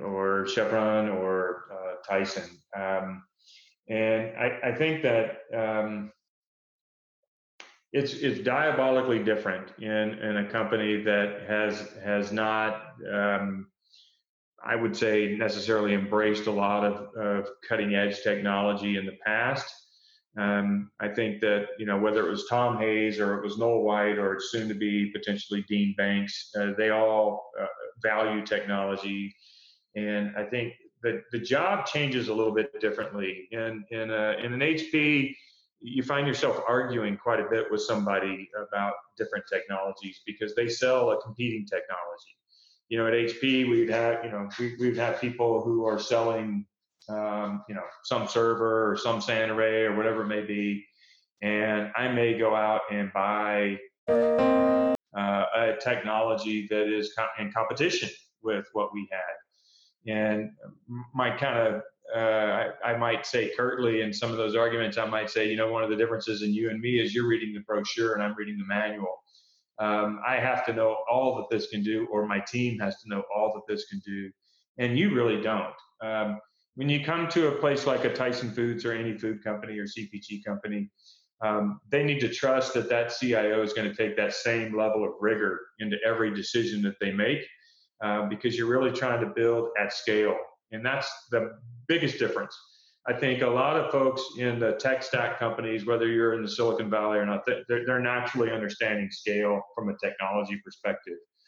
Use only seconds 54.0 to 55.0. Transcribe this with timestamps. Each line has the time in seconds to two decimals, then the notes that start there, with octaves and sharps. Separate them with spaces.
54.08 A#3 D#5
54.15 D5
54.22 D#5
54.38 C4